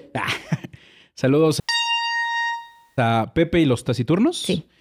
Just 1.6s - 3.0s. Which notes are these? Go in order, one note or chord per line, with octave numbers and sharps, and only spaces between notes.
A#5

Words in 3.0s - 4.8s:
a Pepe y los taciturnos. Sí.